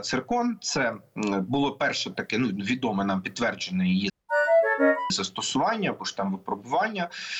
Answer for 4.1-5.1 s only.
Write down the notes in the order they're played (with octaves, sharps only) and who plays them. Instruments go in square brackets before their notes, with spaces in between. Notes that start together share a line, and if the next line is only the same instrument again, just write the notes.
[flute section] D5 A#5 F#6
E5
A4 C#5
C#4 A#4 D#5
B5